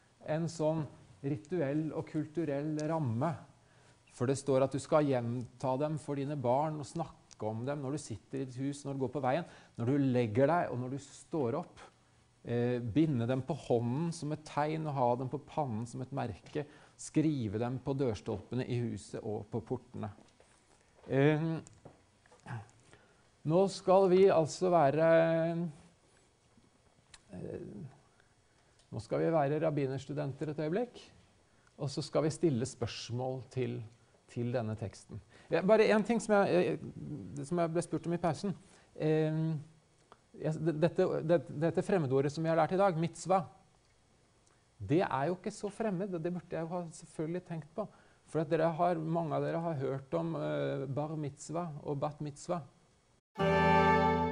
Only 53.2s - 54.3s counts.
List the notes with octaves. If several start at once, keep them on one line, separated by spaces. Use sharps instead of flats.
E2 G3 A4 D5